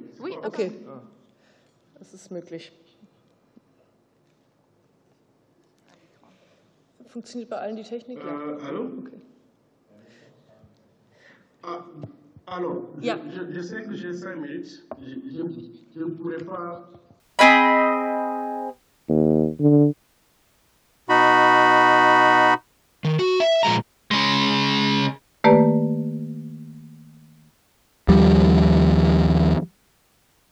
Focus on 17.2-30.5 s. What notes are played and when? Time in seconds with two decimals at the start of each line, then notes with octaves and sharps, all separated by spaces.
17.39 C4 G#4 D#5 B5
19.09 D#2
19.60 D3
21.09 B2 D#4 F#4 B5
23.05 D#3
23.19 F#4
23.40 E5
23.63 A#2 F3 G#3 A#5
24.11 C#3 G#3
25.44 D#3 A3 A#3 G4 B4 D5
28.08 D#2 F3 G3